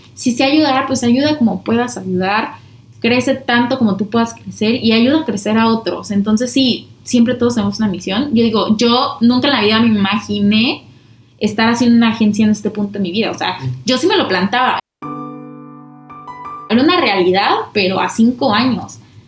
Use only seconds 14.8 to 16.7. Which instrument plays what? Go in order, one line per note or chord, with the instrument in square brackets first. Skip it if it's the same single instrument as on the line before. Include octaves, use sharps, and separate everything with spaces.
[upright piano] D3 B3 D6
D6
B5
D6